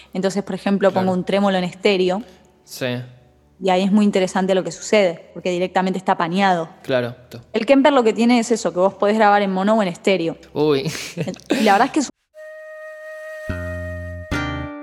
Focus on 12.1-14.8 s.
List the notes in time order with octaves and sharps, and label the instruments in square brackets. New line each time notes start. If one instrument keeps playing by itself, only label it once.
[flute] D#5
[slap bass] F2
[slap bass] D#2 C3 [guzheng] D4 A#4 G5